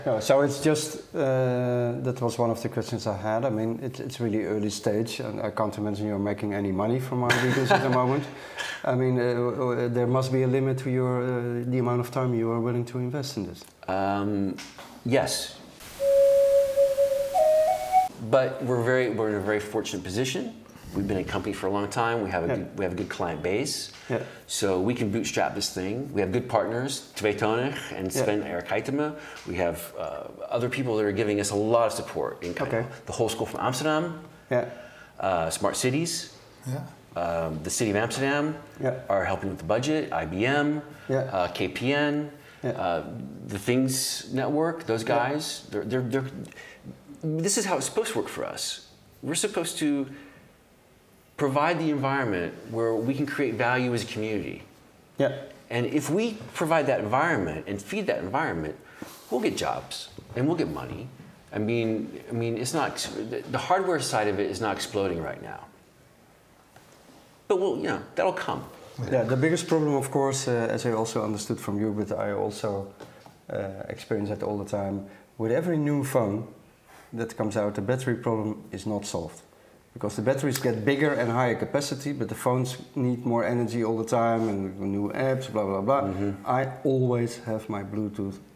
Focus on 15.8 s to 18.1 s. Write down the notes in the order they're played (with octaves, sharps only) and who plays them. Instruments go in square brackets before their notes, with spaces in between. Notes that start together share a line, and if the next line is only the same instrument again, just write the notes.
[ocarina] C#5
F#5
D#5
F#5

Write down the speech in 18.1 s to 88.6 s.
but we're very we're in a very fortunate position. We've been a company for a long time. We have a Yeah. good, we have a good client base, Yeah. so we can bootstrap this thing. We have good partners, Twee Tonig and Sven Erik Heitema. We have uh, other people that are giving us a lot of support in kind Okay. the whole school from Amsterdam, Yeah. uh, Smart Cities, Yeah. um, the city of Amsterdam Yeah. are helping with the budget. IBM, Yeah. uh, KPN, Yeah. uh, the Things Network. Those Yeah. guys, they're, they're, they're, this is how it's supposed to work for us. We're supposed to provide the environment where we can create value as a community. Yeah. And if we provide that environment and feed that environment, we'll get jobs and we'll get money. I mean, I mean, it's not the the hardware side of it is not exploding right now. But we'll, you know, that'll come. Yeah, the biggest problem, of course, uh, as I also understood from you, but I also uh, experience that all the time. With every new phone that comes out, the battery problem is not solved. Because the batteries get bigger and higher capacity, but the phones need more energy all the time and new apps, blah blah blah. I always have my Bluetooth